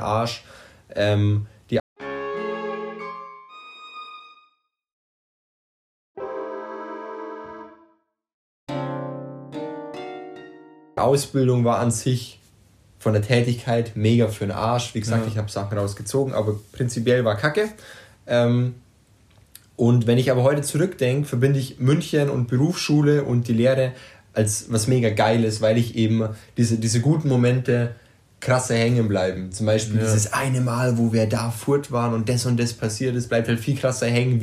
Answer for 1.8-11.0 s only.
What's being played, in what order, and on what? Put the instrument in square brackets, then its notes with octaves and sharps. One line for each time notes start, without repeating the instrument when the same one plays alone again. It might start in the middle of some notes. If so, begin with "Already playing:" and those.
[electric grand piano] C#2 C#4 A6 [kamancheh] G#4 C#5
[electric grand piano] F3 A3
C6 D6 C#7
[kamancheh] D#6
[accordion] A3 D#4 E4 [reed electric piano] G4 C5
[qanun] C#3 F3 C4 D4
D#3 D4
F#4 F5
A#5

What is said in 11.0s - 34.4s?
Ausbildung war an sich von der Tätigkeit mega für den Arsch. Wie gesagt, Ja. ich habe Sachen rausgezogen, aber prinzipiell war Kacke. Ähm, und wenn ich aber heute zurückdenke, verbinde ich München und Berufsschule und die Lehre als was mega Geiles, weil ich eben diese, diese guten Momente krasser hängen bleiben. Zum Beispiel Ja. dieses eine Mal, wo wir da furt waren und das und das passiert ist, bleibt halt viel krasser hängen